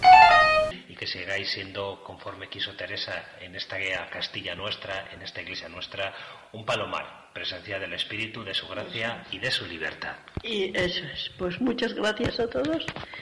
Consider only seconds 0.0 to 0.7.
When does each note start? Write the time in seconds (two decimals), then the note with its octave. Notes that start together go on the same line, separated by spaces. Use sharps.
0.04 F#5
0.13 A5
0.22 F5
0.31 D#5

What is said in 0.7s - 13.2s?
y que sigáis siendo, conforme quiso Teresa, en esta Castilla nuestra, en esta iglesia nuestra, un palomar, presencia del Espíritu, de su gracia y de su libertad. Y eso es, pues muchas gracias a todos